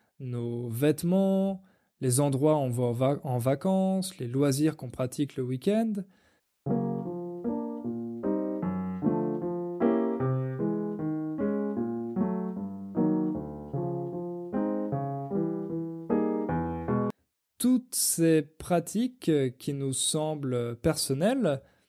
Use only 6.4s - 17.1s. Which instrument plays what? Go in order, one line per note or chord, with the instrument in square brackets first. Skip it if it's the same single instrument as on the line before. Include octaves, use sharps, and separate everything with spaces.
[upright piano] C#3 F#3 A#3
F3
A#3 D4
A#2
G3 C4 D#4
F#2
D3 F3 A3
F3
A#3 C#4 E4 G4
C3
E3 G#3
D#3
G#3 C#4
A#2
F#3 A3
G2
D#3 F#3 A#3 D#4
D2
C#3 F3
F3
G#3 C4 D#4
C#3
E3 G3
E3
G3 A#3 D#4 G#4
E2
B2 G#3